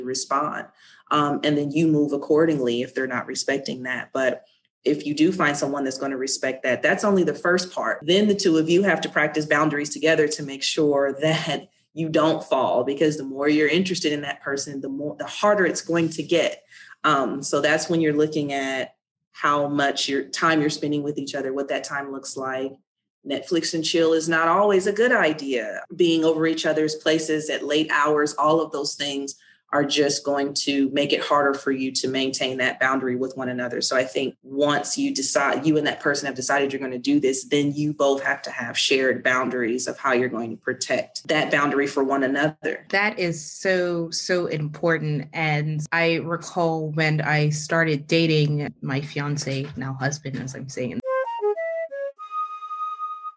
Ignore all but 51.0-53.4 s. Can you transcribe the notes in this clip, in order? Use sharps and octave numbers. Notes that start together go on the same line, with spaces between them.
C5
A#5
G#4
E5
C#5
D#6